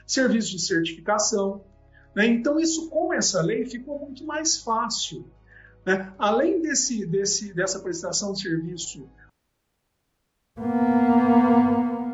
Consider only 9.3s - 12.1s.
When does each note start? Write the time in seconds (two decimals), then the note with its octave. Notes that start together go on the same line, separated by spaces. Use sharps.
10.61 A#3 B3